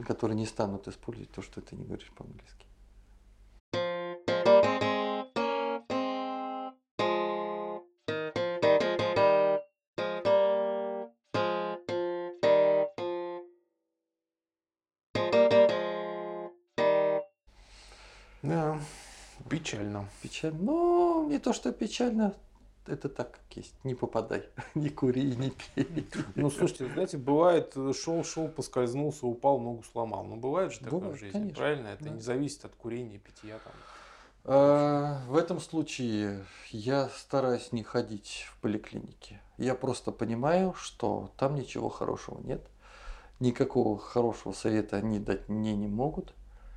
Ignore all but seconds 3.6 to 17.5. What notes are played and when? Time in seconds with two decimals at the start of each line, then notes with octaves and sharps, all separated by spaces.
3.73 F3
4.28 F3 G#3
4.45 G3 A#3
4.63 G#3 C4
4.81 G#3 C4
5.36 A#3 C#4
5.90 G#3 C4
6.99 F3 G#3
8.08 D#3
8.36 F3
8.62 D#3 G3
8.80 F3 G#3
8.99 F3 G#3
9.16 D#3 G3
9.98 F3 G#3
10.25 G3 A#3
11.34 F3 G#3
11.89 F3
12.43 D#3 G3
12.98 F3
15.15 F3 G#3
15.32 G3 A#3
15.51 G3 A#3
15.69 F3 G#3
16.78 D#3 G3